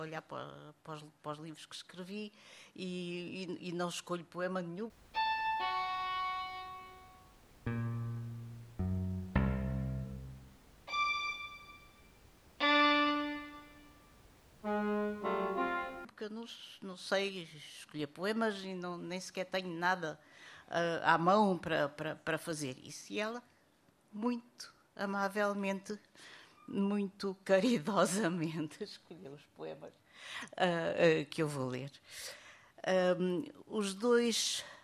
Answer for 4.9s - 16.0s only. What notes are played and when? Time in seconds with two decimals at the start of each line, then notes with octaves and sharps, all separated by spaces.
5.15 A5
5.61 F#4
7.66 A#2
8.79 F#2
9.35 C2
10.89 D6
12.59 D4
14.64 G#3
15.22 F#3 G3 A3 F4
15.57 C4 F4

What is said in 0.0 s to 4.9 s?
olhar para, para, os, para os, livros que escrevi e, e, e, não escolho poema nenhum